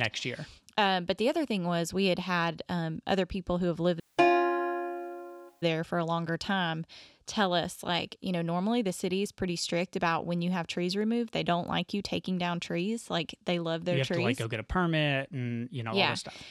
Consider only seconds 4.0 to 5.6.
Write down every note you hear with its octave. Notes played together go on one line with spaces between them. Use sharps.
C#4 F4